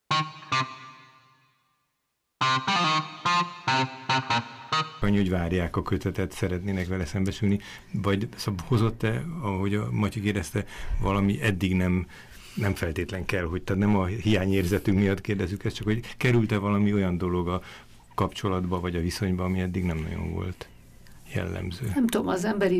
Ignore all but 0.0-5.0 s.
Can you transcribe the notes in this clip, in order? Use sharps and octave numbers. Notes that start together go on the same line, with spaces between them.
D#3
C3
C3
G3
F3
D#3
F3
C3
C3
A#2
D#3